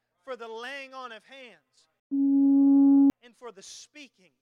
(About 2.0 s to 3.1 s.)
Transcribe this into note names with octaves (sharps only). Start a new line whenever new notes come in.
C#4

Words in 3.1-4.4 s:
and for the speaking